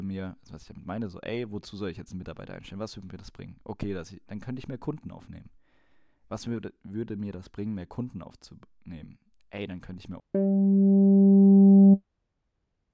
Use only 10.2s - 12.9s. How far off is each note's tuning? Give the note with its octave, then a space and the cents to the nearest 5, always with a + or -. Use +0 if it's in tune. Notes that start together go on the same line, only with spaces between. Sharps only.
G3 +0